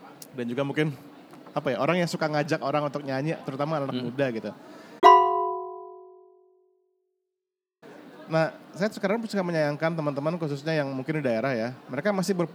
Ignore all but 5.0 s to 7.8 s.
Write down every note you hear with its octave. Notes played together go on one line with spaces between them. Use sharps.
F#4 G#4 F5 F#5 B5 C6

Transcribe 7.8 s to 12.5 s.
nah saya sekarang suka menyayangkan teman-teman khususnya yang mungkin di daerah ya mereka masih ber,